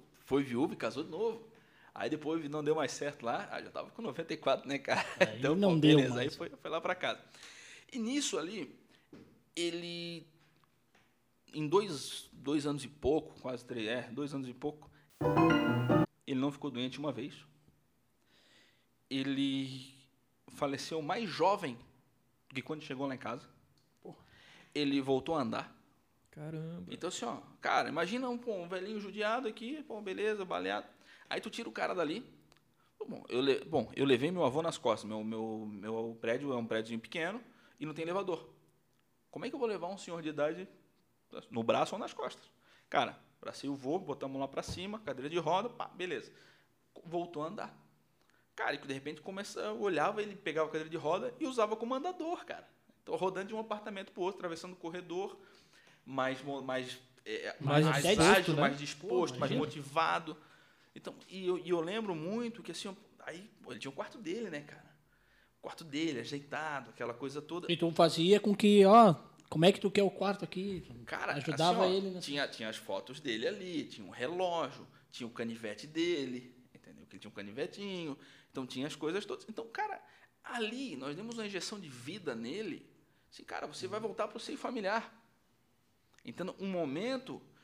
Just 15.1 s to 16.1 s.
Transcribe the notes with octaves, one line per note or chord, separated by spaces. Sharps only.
D2 D4 B4
E2 E3 F5 B5 C6 D#7
A#3 D4 F6 B6 F7
B2
G1 D#2 F3 D5 D#6